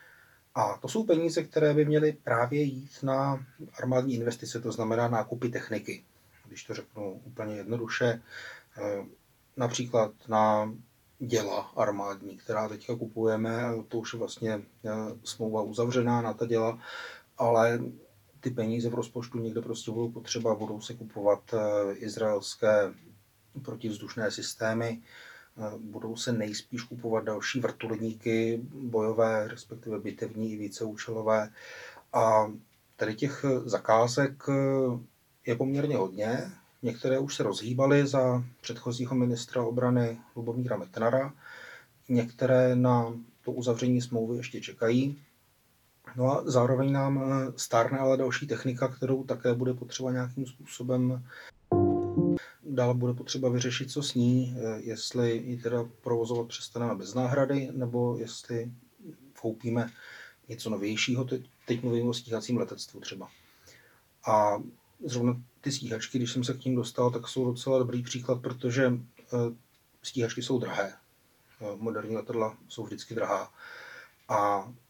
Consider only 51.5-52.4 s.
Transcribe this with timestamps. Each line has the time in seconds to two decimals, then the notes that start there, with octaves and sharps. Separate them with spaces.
51.72 G2 F4
52.16 D3 F3